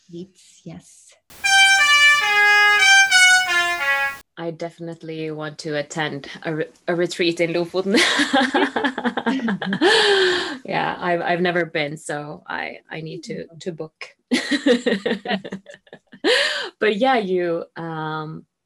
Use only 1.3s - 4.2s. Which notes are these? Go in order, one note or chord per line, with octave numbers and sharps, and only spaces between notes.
G5
D5
G#4
G5
F#5
F4
C#4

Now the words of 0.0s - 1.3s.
retreats, yes.